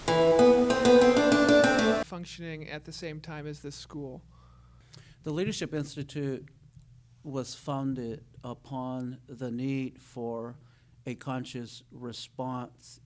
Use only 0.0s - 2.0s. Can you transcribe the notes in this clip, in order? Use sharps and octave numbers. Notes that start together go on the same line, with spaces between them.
E3
B3
C4
B3
C4
D4
D4
D4
C4
A3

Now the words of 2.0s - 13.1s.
functioning at the same time as the school? The Leadership Institute was founded upon the need for a conscious response